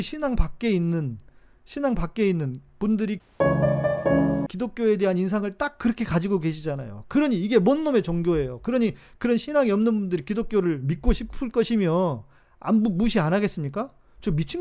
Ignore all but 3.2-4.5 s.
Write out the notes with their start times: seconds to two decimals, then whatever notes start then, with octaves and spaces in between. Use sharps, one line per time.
3.40 C#2 C#3 E3 C#5
3.62 D5
3.84 D5
4.05 C#2 C#3 E3 C#5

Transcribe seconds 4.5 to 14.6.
기독교에 대한 인상을 딱 그렇게 가지고 계시잖아요. 그러니 이게 뭔 놈의 종교예요. 그러니 그런 신앙이 없는 분들이 기독교를 믿고 싶을 것이며, 안, 무시 안 하겠습니까? 저 미친